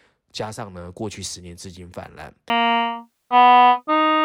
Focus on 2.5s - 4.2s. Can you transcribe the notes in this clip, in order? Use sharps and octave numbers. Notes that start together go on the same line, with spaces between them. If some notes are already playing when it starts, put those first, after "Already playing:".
Already playing: A#3
B3
D#4